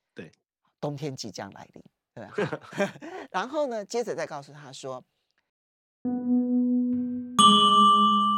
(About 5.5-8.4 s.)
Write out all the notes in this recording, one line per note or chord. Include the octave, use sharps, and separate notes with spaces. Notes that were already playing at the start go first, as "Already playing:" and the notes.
B3
G#3 D6 F#7 G7